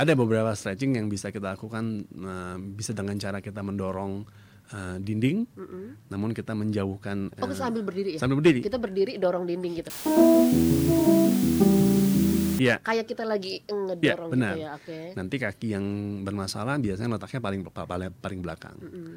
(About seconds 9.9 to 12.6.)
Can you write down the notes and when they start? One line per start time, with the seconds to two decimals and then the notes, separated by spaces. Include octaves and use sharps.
10.05 D#4
10.16 B3 E4
10.34 B3
10.52 E2
10.70 C#3
10.88 C#3 E4
10.97 D#4
11.05 G3 E4
11.25 B3
11.42 E2
11.60 E2 G3 G4
11.78 C#3
11.96 G3
12.14 E2
12.32 G3